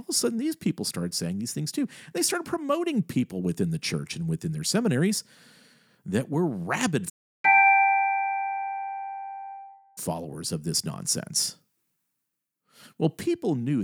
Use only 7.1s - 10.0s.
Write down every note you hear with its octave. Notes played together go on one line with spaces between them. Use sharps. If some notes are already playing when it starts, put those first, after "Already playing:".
G5 A5 G6 B6 D7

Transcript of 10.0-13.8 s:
followers of this nonsense. Well, people knew